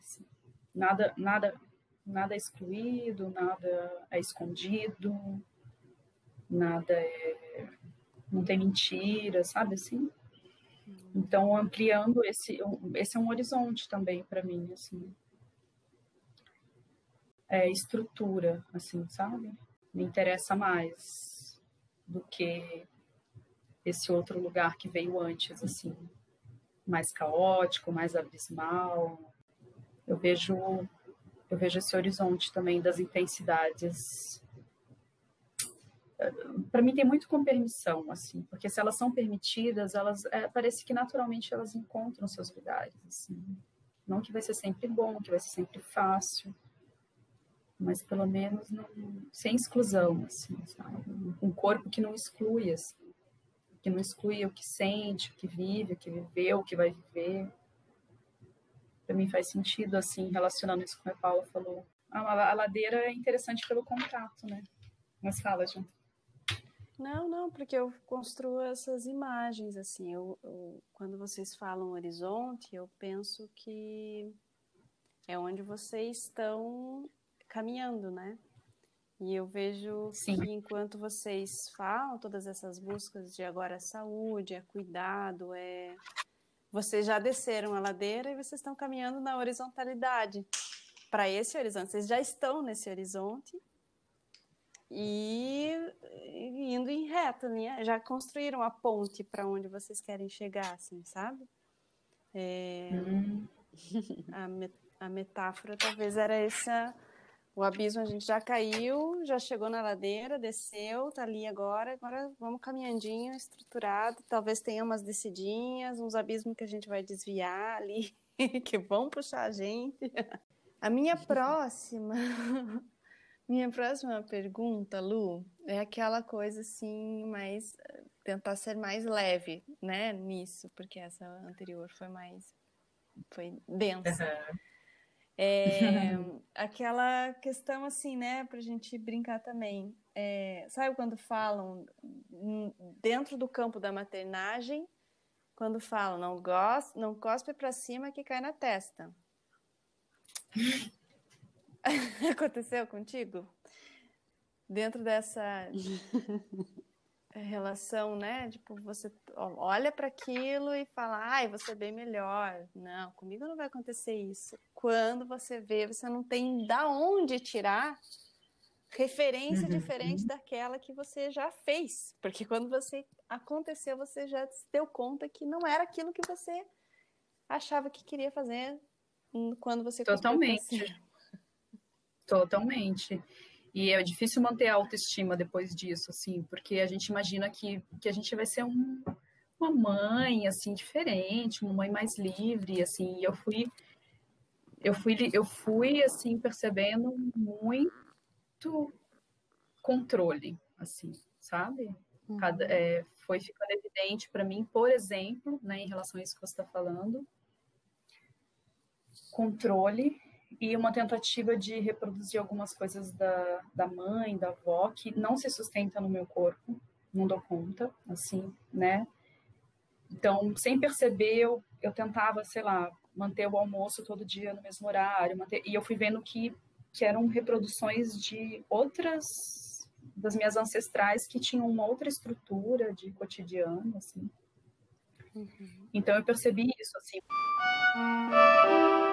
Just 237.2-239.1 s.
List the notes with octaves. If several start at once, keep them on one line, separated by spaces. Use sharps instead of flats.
D6
F#5
A#3
D5 E5
E4 G4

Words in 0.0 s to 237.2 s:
assim. nada, nada, nada é excluído, nada é escondido, nada é, não tem mentira, sabe assim? Então, ampliando esse, esse é um horizonte também para mim, assim. É estrutura, assim, sabe? Me interessa mais do que esse outro lugar que veio antes, assim, mais caótico, mais abismal. Eu vejo eu vejo esse horizonte também das intensidades para mim tem muito com permissão, assim, porque se elas são permitidas, elas é, parece que naturalmente elas encontram seus lugares, assim. Não que vai ser sempre bom, que vai ser sempre fácil, mas pelo menos não, sem exclusão, assim, sabe? Um corpo que não exclui, assim, que não exclui o que sente, o que vive, o que viveu, o que vai viver. Para mim faz sentido, assim, relacionando isso com o que a Paula falou. A, a ladeira é interessante pelo contato, né? Mas fala, junto. Não, não, porque eu construo essas imagens, assim, eu, eu, quando vocês falam horizonte, eu penso que é onde vocês estão caminhando, né? E eu vejo Sim. que enquanto vocês falam todas essas buscas de agora saúde, é cuidado, é vocês já desceram a ladeira e vocês estão caminhando na horizontalidade para esse horizonte. Vocês já estão nesse horizonte e indo em reta, né? já construíram a ponte para onde vocês querem chegar, assim, sabe? É... Hum. A, met a metáfora talvez era essa, o abismo a gente já caiu, já chegou na ladeira, desceu, tá ali agora, agora vamos caminhandinho, estruturado, talvez tenha umas descidinhas, uns abismos que a gente vai desviar ali, que vão puxar a gente. A minha próxima Minha próxima pergunta, Lu, é aquela coisa assim, mais tentar ser mais leve, né, nisso, porque essa anterior foi mais foi densa. Uhum. É, aquela questão assim, né, pra gente brincar também. É, sabe quando falam dentro do campo da maternagem, quando falam não gosta, não cospe para cima que cai na testa. Aconteceu contigo? Dentro dessa relação, né? Tipo, você olha para aquilo e fala, ai, você é bem melhor. Não, comigo não vai acontecer isso. Quando você vê, você não tem da onde tirar referência uhum. diferente daquela que você já fez. Porque quando você aconteceu, você já se deu conta que não era aquilo que você achava que queria fazer quando você Totalmente. Totalmente. E é difícil manter a autoestima depois disso, assim, porque a gente imagina que, que a gente vai ser um, uma mãe, assim, diferente, uma mãe mais livre, assim, e eu fui, eu fui, eu fui, assim, percebendo muito controle, assim, sabe? Cada, uhum. é, foi ficando evidente para mim, por exemplo, né, em relação a isso que você está falando, controle e uma tentativa de reproduzir algumas coisas da, da mãe, da avó, que não se sustenta no meu corpo, não dou conta, assim, né? Então, sem perceber, eu, eu tentava, sei lá, manter o almoço todo dia no mesmo horário, manter, e eu fui vendo que, que eram reproduções de outras das minhas ancestrais que tinham uma outra estrutura de cotidiano, assim. Uhum. Então eu percebi isso, assim,